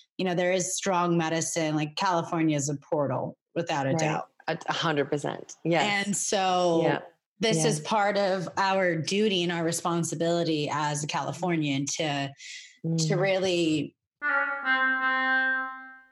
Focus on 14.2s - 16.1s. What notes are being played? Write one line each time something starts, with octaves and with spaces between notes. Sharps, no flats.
D4
C#4
C4
C4